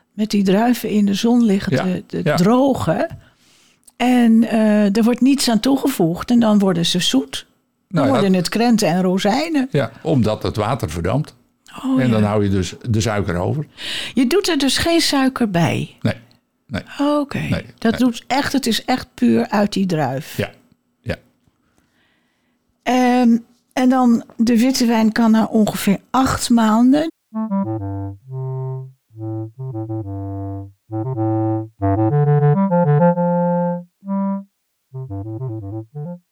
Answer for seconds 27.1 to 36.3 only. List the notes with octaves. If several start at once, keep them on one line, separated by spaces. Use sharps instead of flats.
A3
G3
A2
G2
C3
A2
C3
A2
A2
G2
A2
C3
A2
G2
A2
D3
D3
D3
G3
F3
D3
F3
F3
G3
C3
G2
A2
C3
A2
G2
A2
D3
F3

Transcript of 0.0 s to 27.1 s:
met die druiven in de zon liggen Ja, te, te ja. drogen. En eh, er wordt niets aan toegevoegd en dan worden ze zoet. Dan Nou worden het krenten en rozijnen. Ja, omdat het water verdampt. Oh, en dan hou je dus de suiker over. Je doet er dus geen suiker bij. Nee, nee. Oké, Nee, dat nee. doet echt, het is echt puur uit die druif. Ja, ja. Ehm, en dan de witte wijn kan na ongeveer acht maanden.